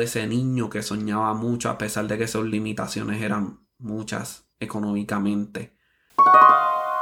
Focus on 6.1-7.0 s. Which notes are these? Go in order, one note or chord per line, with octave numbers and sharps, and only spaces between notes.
C#6
F#5
D#5
C6
F5